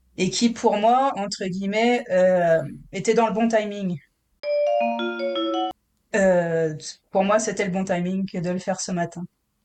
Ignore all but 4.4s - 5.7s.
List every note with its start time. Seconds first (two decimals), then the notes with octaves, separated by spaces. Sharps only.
4.43 D5
4.67 F5
4.81 A#3
4.99 F4
5.19 C#5
5.36 E4
5.54 F#5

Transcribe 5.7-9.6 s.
Euh, pour moi, c'était le bon timing que de le faire ce matin.